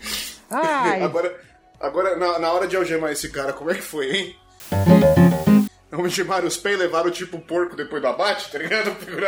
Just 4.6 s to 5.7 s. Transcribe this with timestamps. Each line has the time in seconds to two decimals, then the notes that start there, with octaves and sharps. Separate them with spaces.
4.72 G2
4.86 F3 G#3 C#4 G#4
5.01 D#2
5.16 C#3 F3 C4
5.31 D#2
5.46 D#3 G#3 C4